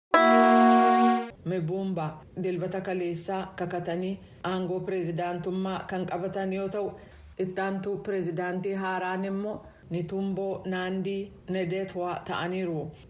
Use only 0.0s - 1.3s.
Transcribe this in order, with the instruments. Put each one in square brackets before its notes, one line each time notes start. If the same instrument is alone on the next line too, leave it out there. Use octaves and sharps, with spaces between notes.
[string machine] A#3 [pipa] E4 [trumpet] F#4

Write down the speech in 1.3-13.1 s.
mebumba dilbata kaleessaa kakatanii aangoo pireezidaantummaa kan qabatan yoo ta'u. Ittaantuu pireezidaantii haaraan immoo nitumboo naandii nedetwaa ta'aniiru